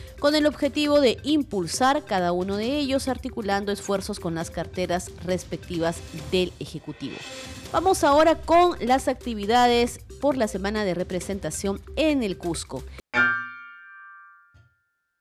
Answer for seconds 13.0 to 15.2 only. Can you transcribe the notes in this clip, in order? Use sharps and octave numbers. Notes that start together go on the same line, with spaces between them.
D6 F6 G6 A6 C#7 D7